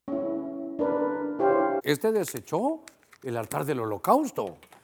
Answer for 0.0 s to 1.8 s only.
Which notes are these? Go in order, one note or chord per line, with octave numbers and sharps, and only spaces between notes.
C#4 E4
D4 A#4 B4
E4 G4 C5 C#5 F5
D4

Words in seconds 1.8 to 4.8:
Este desechó el altar del holocausto.